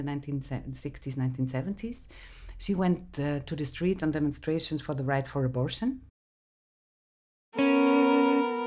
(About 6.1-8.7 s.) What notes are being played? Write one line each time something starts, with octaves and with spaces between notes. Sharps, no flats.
B3 C#4 A#4